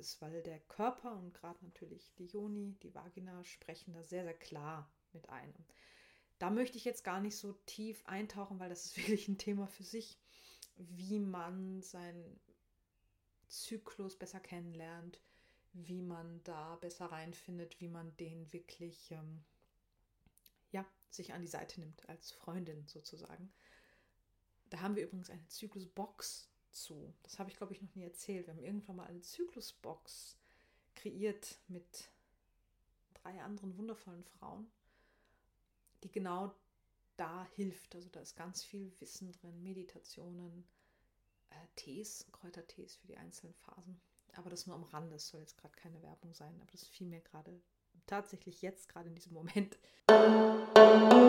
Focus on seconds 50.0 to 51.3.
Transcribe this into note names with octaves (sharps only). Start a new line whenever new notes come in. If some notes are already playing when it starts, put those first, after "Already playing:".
A3
A3
B3